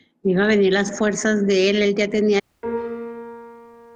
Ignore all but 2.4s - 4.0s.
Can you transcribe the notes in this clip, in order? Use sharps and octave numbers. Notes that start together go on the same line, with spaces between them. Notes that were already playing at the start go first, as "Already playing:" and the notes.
A#3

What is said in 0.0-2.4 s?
Iba a venir las fuerzas de Él, Él ya tenía